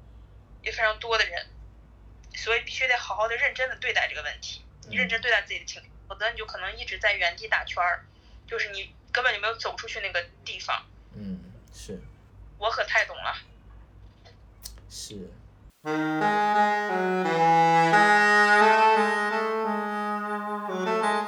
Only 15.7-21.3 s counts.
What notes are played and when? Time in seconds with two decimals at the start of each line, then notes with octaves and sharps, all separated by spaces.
15.86 D#3
16.21 G#3
16.55 G#3
16.90 F#3
17.25 E3
17.93 G#3
18.62 A3
18.96 G#3
19.31 A3
19.65 G#3
20.69 F#3
20.86 A3
21.03 G#3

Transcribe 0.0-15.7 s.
也非常多的人，所以必须得好好的、认真的对待这个问题，你认真对待自己的情绪，否则你就可能一直在原地打圈儿，就是你根本就没有走出去那个地方。嗯，是我可太懂了。是，